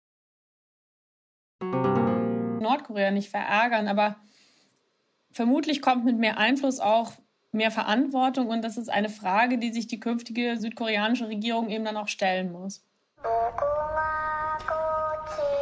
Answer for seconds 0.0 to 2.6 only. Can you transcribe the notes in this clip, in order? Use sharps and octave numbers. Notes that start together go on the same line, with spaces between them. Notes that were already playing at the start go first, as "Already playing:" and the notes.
F#3
C3
G2
A#2
F3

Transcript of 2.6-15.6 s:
Nordkorea nicht verärgern, aber vermutlich kommt mit mehr Einfluss auch mehr Verantwortung und das ist eine Frage, die sich die künftige südkoreanische Regierung eben dann auch stellen muss.